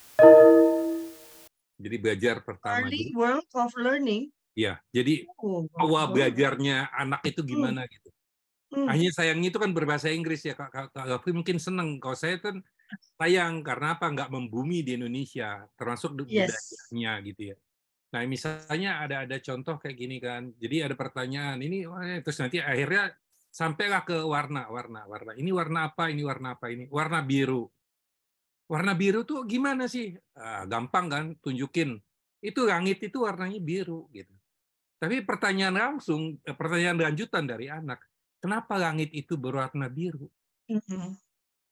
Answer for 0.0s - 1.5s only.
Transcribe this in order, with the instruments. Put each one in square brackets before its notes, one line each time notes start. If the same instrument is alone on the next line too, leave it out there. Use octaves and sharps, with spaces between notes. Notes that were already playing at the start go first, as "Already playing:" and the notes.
[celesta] E4 A#4 D#5